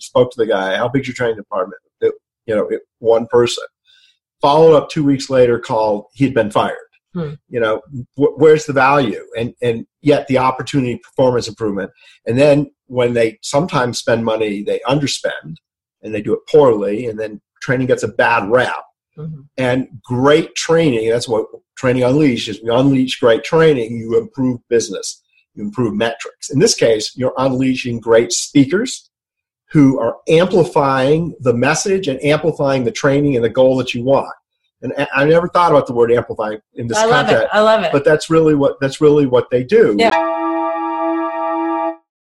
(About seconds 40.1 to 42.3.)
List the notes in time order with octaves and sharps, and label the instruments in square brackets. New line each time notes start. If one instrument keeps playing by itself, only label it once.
[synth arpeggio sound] E4 E5 G#5 A#5 D6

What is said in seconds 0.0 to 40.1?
Spoke to the guy. How big's your training department? It, you know, it, one person. Followed up two weeks later, called. He'd been fired. Hmm. You know, wh- where's the value? And and yet the opportunity performance improvement. And then when they sometimes spend money, they underspend and they do it poorly, and then training gets a bad rap. Mm-hmm. And great training, that's what training unleashes. We unleash great training, you improve business, you improve metrics. In this case, you're unleashing great speakers who are amplifying the message and amplifying the training and the goal that you want and I never thought about the word amplify in this I love context. It. I love it. But that's really what that's really what they do yeah.